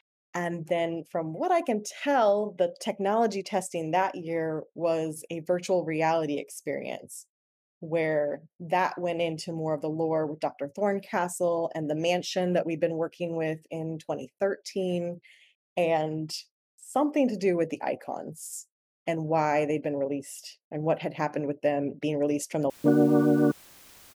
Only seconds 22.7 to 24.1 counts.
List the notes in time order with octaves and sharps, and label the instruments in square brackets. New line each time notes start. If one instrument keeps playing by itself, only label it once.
[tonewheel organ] D3 A#3 D4 F#4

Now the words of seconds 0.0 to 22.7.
And then, from what I can tell, the technology testing that year was a virtual reality experience where that went into more of the lore with Dr. Thorncastle and the mansion that we've been working with in 2013, and something to do with the icons and why they'd been released and what had happened with them being released from the